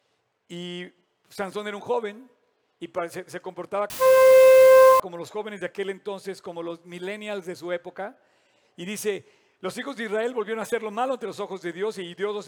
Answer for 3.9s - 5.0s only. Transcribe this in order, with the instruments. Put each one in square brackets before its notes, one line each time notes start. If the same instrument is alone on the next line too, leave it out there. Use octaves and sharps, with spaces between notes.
[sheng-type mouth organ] C5